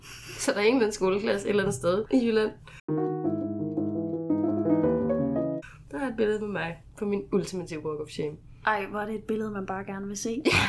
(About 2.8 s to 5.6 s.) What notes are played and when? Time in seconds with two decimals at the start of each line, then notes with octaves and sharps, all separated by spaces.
2.88 D#3
2.97 F#4
3.07 D#3
3.24 G#2 E4
3.41 G#2
3.59 D#3
3.77 G#2 E4
3.95 E3
4.13 E3
4.30 G#2 D#4
4.43 G#2 E4
4.57 E4
4.65 E3 D#4
4.83 D#2 B4
5.00 D#2
5.09 C#5
5.18 C#3
5.36 E3 D#5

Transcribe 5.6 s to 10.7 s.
der er et billede med mig på min ultimative walk of shame. Ej, hvor er det et billede, man bare gerne vil se.